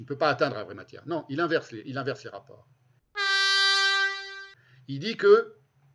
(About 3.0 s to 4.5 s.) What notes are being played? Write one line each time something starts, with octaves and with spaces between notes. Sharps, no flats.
G4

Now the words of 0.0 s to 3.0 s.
Il ne peut pas atteindre la vraie matière. Non, il inverse les, inverse les rapports.